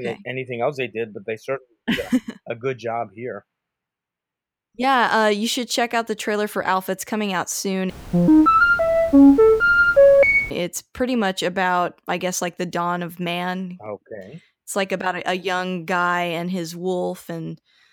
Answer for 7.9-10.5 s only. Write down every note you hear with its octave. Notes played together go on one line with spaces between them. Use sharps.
F3
D#4
E6
F6
E5
C#4
A4
F6
C#5
C#7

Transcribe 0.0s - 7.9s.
Okay. anything else they did, but they certainly did a, a good job here. yeah, uh, you should check out the trailer for Alpha. It's coming out soon.